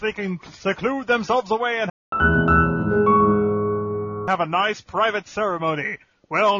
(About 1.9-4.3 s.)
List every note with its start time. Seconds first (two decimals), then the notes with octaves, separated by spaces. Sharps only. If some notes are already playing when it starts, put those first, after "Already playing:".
2.12 E6
2.20 E2 F#6
2.35 B2
2.48 E2 E6
2.63 F#3
2.78 G#2
2.91 G#3
3.06 G#3 C#6
3.20 G#2